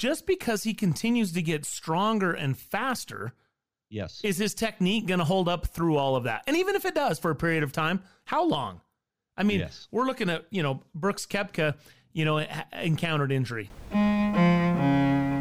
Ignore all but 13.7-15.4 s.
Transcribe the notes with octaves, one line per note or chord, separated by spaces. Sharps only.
G#3
F3
C#3